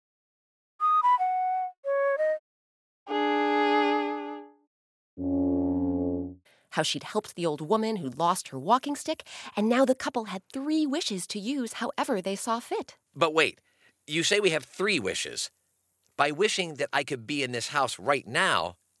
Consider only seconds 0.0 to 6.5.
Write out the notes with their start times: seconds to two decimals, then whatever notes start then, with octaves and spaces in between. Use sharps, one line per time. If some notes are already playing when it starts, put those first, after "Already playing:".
0.81 D#6
1.03 B5
1.19 F#5
1.85 C#5
2.18 D#5
3.08 D4 G#4
5.19 F2 C#4